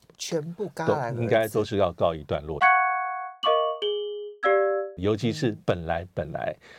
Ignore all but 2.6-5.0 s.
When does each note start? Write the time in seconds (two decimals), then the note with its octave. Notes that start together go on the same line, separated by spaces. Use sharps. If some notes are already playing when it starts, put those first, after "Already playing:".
2.61 F5 F#5 C#6 F#6 G#6 C#7
3.43 A#4 D#5 F5 C#6 D6 F#7
3.82 G#4 F#7 G7
4.43 G4 D5 F5 E6 G#6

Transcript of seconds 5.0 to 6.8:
尤其是本来本来，